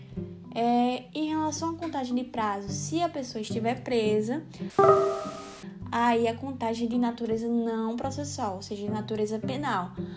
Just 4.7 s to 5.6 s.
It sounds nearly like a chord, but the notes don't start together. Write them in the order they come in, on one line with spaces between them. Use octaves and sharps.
G4 E5 D#5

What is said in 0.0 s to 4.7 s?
É, em relação à contagem de prazo, se a pessoa estiver presa,